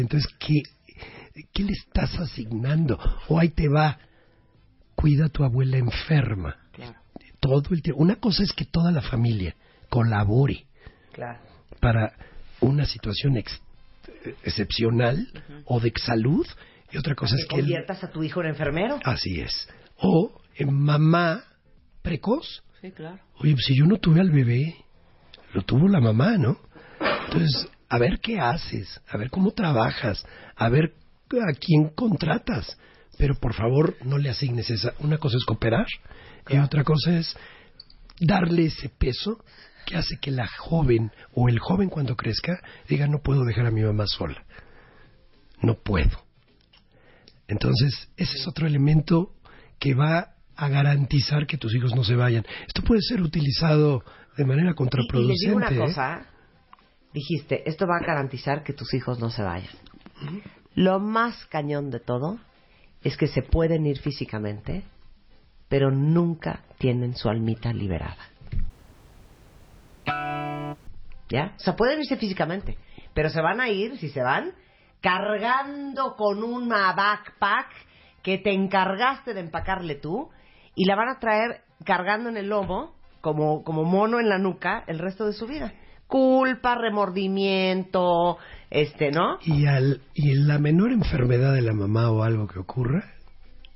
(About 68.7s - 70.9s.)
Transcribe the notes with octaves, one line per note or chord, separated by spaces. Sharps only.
D3 E4 F#5 E6 F#6